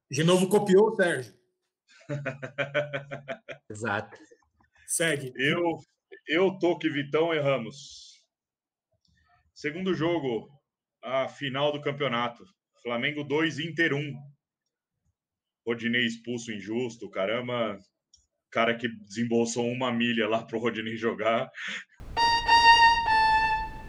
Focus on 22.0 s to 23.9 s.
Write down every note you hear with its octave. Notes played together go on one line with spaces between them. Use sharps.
A#5
A#5
A5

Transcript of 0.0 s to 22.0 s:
Genovo copiou o Sérgio. Exato. Segue. Eu, eu, Toque Vitão, erramos. Segundo jogo, a final do campeonato. Flamengo 2, Inter 1. Rodinei expulso injusto, caramba, cara que desembolsou uma milha lá pro Rodinei jogar,